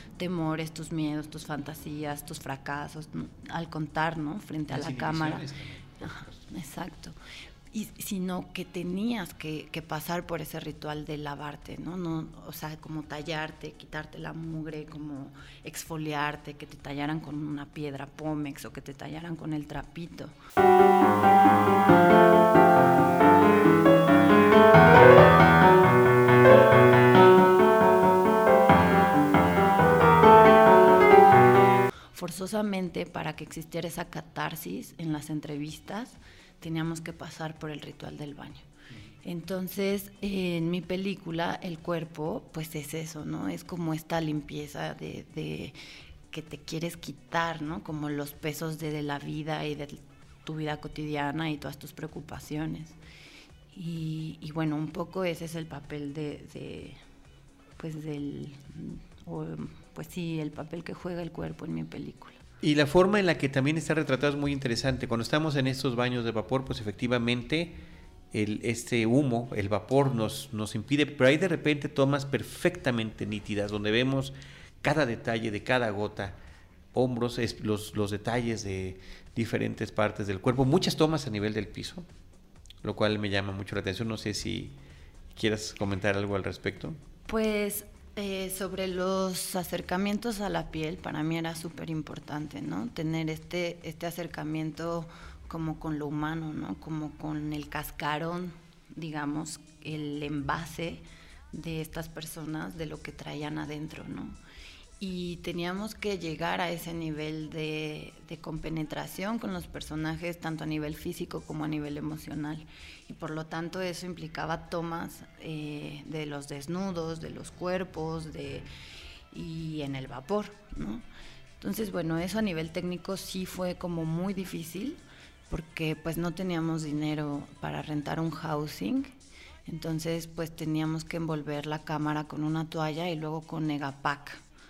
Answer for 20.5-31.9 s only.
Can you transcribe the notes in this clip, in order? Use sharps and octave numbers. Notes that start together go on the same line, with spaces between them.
G3 F#4
G3
G#2
G3 G4
G#2
G3
F3
A3
A3
F3 G4
C3
F3
G2 A4
G#3
E3
E3 C#5
G2
G#3
A3
E2
A#4
B2 B4
C5
C#5
E2 D5
E2
F#3
B2
B2
B2
C5
A3 C#5
B2
B2
F#3
F#3
A3
F#3
F#3
A3
G3 C5
F2
G3
D3
F2
G3
E2 B4
E2 A#4
A3 A4
A3 G4
F#3
F#3
G#4
G3 G4
B2
G3